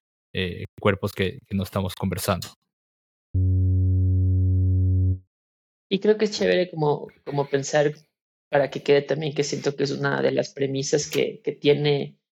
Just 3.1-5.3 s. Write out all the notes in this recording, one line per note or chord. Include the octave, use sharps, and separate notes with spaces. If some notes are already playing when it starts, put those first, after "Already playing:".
F#2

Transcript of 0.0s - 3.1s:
eh, cuerpos que, no estamos conversando.